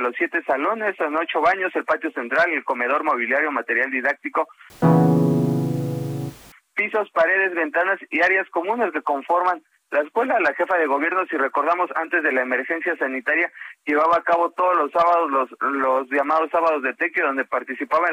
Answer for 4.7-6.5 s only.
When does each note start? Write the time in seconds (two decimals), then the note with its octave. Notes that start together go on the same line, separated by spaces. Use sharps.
4.82 A#2 C#3 E3 B3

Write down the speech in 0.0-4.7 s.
los siete salones, en ocho baños, el patio central, el comedor mobiliario, material didáctico,